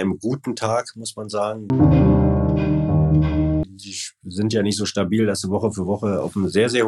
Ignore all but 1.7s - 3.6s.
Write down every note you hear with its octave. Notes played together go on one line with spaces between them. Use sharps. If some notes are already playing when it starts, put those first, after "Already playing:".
Already playing: C3
D#2 D4
C4
G3 D4
D#3
D#3
D#3
D#2
D#2
D#3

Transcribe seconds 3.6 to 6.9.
Die sind ja nicht so stabil, dass sie Woche für Woche auf einem sehr, sehr